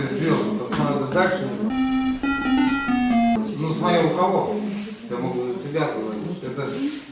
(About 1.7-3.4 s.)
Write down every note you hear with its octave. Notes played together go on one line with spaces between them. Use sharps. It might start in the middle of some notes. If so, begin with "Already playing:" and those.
Already playing: C4
C#4
C#4
C4
D4
C#4
B3
A#3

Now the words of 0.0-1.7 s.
сделано. Надо дальше,